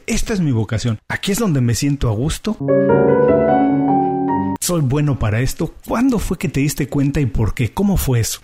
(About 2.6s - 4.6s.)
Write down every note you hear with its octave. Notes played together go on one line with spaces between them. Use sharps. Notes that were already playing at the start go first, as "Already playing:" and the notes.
Already playing: C#3
G3 C#5
D2 A#4
D2 B4
D2 E5
C#4 F#5
D3
F#3 G5
C#4
G2 A#5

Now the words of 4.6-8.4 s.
Soy bueno para esto. ¿Cuándo fue que te diste cuenta y por qué? ¿Cómo fue eso?